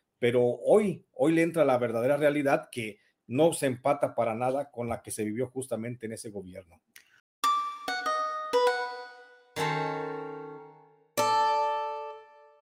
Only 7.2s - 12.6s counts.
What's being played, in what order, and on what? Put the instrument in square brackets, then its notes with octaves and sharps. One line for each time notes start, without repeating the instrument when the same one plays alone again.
[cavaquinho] D6
F#5
D#5
B4
F#5
[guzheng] D#3 C#4 F#4 A4 C5
[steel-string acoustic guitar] A4 D5